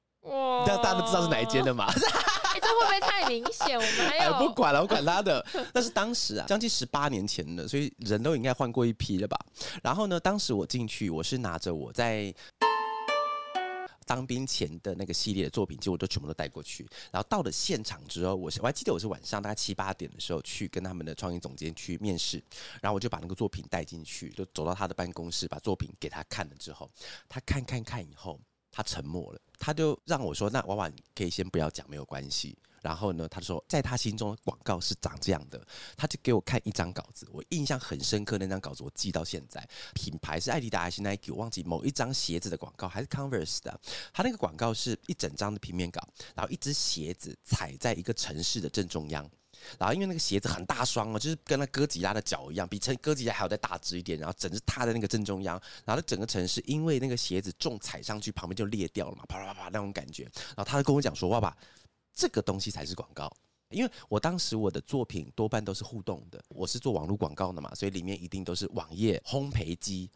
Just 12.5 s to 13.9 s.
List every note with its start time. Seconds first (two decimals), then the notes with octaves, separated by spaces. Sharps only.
12.61 A4 A#5 C6
13.08 D5
13.55 F#4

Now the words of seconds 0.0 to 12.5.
哇，这样大家都知道是哪一间的嘛。这会不会太明显？我们还有 不管了，我管他的。那是当时啊，将近十八年前的，所以人都应该换过一批了吧。然后呢，当时我进去，我是拿着我在